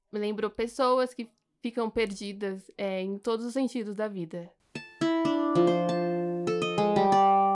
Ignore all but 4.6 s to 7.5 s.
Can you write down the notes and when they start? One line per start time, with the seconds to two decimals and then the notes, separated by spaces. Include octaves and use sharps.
4.75 A5
5.01 E4
5.25 D4
5.55 F3
5.67 C5
5.89 A5
6.47 A4
6.62 D#5
6.78 G#3
6.96 G3
7.12 D5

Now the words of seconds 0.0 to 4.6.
me lembrou pessoas que ficam perdidas é, em todos os sentidos da vida.